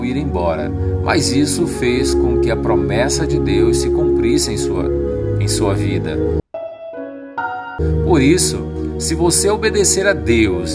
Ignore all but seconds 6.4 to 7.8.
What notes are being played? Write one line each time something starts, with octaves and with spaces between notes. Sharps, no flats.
E5
C#4 B4
F#5 A#5 F6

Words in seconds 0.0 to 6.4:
ir embora, mas isso fez com que a promessa de Deus se cumprisse em sua, em sua vida.